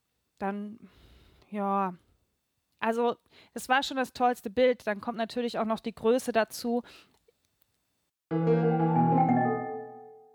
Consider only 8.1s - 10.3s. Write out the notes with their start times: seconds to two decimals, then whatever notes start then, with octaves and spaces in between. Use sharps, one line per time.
8.31 E3 A#4
8.42 C5
8.47 A#3
8.53 C#5
8.63 A#3 F#5
8.71 G5
8.79 E3 G#5
8.88 A5
8.96 B2 G#5
9.08 C4 G#5
9.17 G5
9.28 B2 F#5
9.37 D#5
9.45 A4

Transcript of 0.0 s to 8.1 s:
dann, ja, also, es war schon das tollste Bild. Dann kommt natürlich auch noch die Größe dazu.